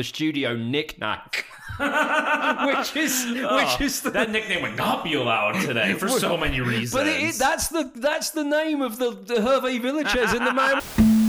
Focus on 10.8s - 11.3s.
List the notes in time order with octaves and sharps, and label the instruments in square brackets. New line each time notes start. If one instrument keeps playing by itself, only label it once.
[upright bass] A3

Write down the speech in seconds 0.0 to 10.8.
studio Nick Nack. which is which is the that nickname would not be allowed today for so many reasons. But it, that's the that's the name of the, the Hervé Villechaize in the man